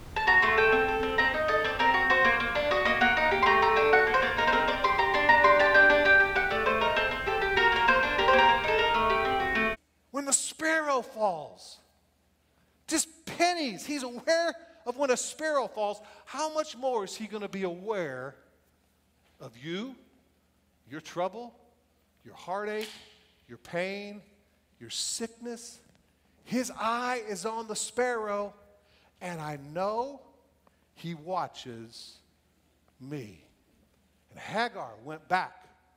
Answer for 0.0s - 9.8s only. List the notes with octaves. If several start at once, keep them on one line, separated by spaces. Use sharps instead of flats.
A5
F#4 A#5
A3 C6
A4 G5
C4
A4
C4
C4 A#5
D#4
A4 D#5
C4 D5
C4 A#4
F#4
F#4 C5
A#3
A#3
D4
F#4 D#5
A#3 D#5
A#3 F#5
D#4
G4
C6
A3 A#5
A3 A#5
D4 G5
F#4 F#5
A#3
C5
A#3 D5
D#4 A#4
C5
C4 A#4
C4 D5
G4 C6
G4 A#5
D4 C6
D4 A#5
G4 C6
G4 A5
D4 G5
D4
G4 G5
G4
G4 F#5
A3 D5
A3 C5
D#4 A#4
C4 A4
C4
G4 A4
G4
F#4 A#4
A#3 A#4
A#3 C5
D4
G4 A#4
C5
A#3
A#4
A#3
D#4 A4
D#4 A#4
A3
G4
C4
F#4
A3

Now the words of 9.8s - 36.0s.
when the sparrow falls. Just pennies. He's aware of when a sparrow falls. How much more is he going to be aware of you, your trouble, your heartache, your pain, your sickness? His eye is on the sparrow, and I know he watches me. And Hagar went back